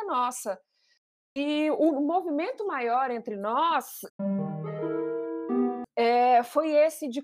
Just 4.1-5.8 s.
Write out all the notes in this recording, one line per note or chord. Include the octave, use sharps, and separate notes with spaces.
G3
D#3
G#4 A4 D#5
E4 A#4
B3 G4